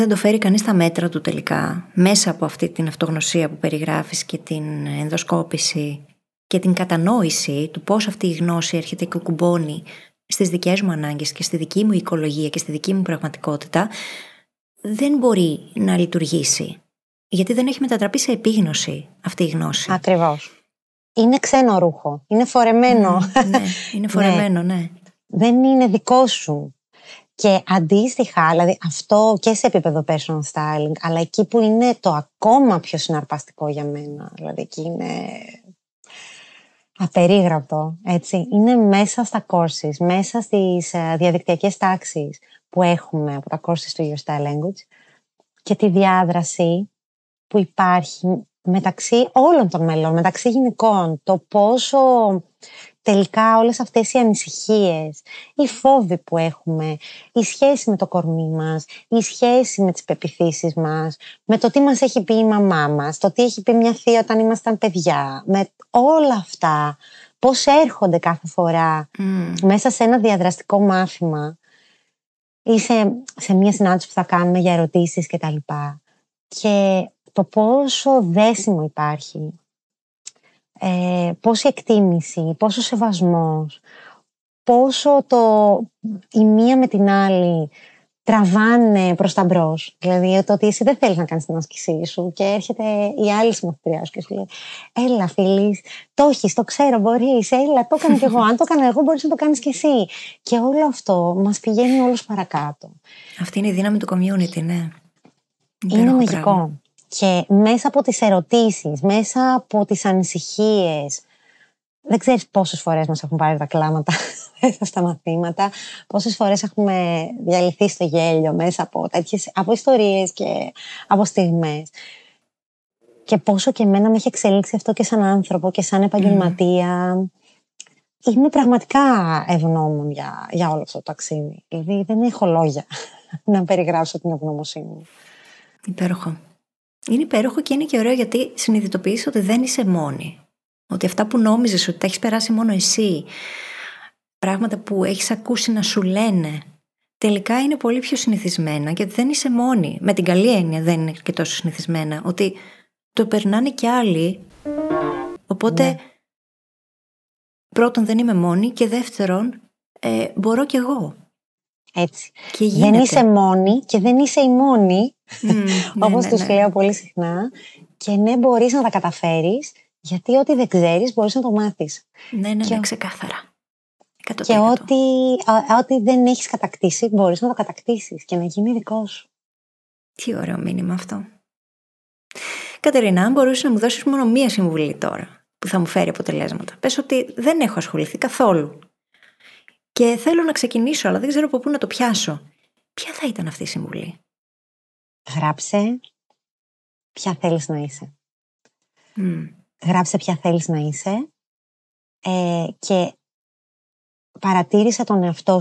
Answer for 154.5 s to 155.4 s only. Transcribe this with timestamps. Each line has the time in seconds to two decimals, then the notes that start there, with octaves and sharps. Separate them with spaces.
154.65 D4
154.78 D#4
154.90 D#3 F4
155.01 D3
155.11 C3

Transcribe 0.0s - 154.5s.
δεν το φέρει κανείς στα μέτρα του τελικά, μέσα από αυτή την αυτογνωσία που περιγράφεις και την ενδοσκόπηση και την κατανόηση του πώς αυτή η γνώση έρχεται και κουμπώνει στις δικές μου ανάγκες και στη δική μου οικολογία και στη δική μου πραγματικότητα, δεν μπορεί να λειτουργήσει. Γιατί δεν έχει μετατραπεί σε επίγνωση αυτή η γνώση. Ακριβώς. Είναι ξένο ρούχο. Είναι φορεμένο. ναι, είναι ναι. φορεμένο, ναι. Δεν είναι δικό σου. Και αντίστοιχα, δηλαδή αυτό και σε επίπεδο personal styling, αλλά εκεί που είναι το ακόμα πιο συναρπαστικό για μένα, δηλαδή εκεί είναι απερίγραπτο, έτσι. Είναι μέσα στα courses, μέσα στις uh, διαδικτυακές τάξεις που έχουμε από τα courses του Your Style Language και τη διάδραση που υπάρχει μεταξύ όλων των μελών, μεταξύ γυναικών, το πόσο τελικά όλες αυτές οι ανησυχίες, οι φόβοι που έχουμε, η σχέση με το κορμί μας, η σχέση με τις πεπιθήσεις μας, με το τι μας έχει πει η μαμά μας, το τι έχει πει μια θεία όταν ήμασταν παιδιά, με όλα αυτά, πώς έρχονται κάθε φορά μέσα σε ένα διαδραστικό μάθημα ή σε, σε μια συνάντηση που θα κάνουμε για ερωτήσεις και τα λοιπά. Και το πόσο δέσιμο υπάρχει ε, πόση εκτίμηση, πόσο σεβασμός, πόσο το η μία με την άλλη τραβάνε προς τα μπρος. Δηλαδή, το ότι εσύ δεν θέλεις να κάνεις την άσκησή σου και έρχεται η άλλη συμμαθητριά σου και σου λέει: Έλα, φίλης, το έχεις, το ξέρω, μπορείς. Έλα, το έκανα κι εγώ. Αν το έκανα εγώ, μπορείς να το κάνεις κι εσύ. Και όλο αυτό μας πηγαίνει όλο παρακάτω. Αυτή είναι η δύναμη του community, ναι. Είναι μαγικό. Και μέσα από τις ερωτήσεις, μέσα από τις ανησυχίες, δεν ξέρεις πόσες φορές μας έχουν πάρει τα κλάματα μέσα στα μαθήματα, πόσες φορές έχουμε διαλυθεί στο γέλιο μέσα από τέτοιες, από ιστορίες και από στιγμές. Και πόσο και εμένα με έχει εξελίξει αυτό και σαν άνθρωπο και σαν επαγγελματία. Mm. Είμαι πραγματικά ευγνώμων για, για όλο αυτό το ταξίδι. Δηλαδή δεν έχω λόγια να περιγράψω την ευγνωμοσύνη μου. Υπέροχο. Είναι υπέροχο και είναι και ωραίο γιατί συνειδητοποιείς ότι δεν είσαι μόνη. Ότι αυτά που νόμιζες ότι τα έχεις περάσει μόνο εσύ, πράγματα που έχεις ακούσει να σου λένε, τελικά είναι πολύ πιο συνηθισμένα και δεν είσαι μόνη. Με την καλή έννοια δεν είναι και τόσο συνηθισμένα. Ότι το περνάνε και άλλοι,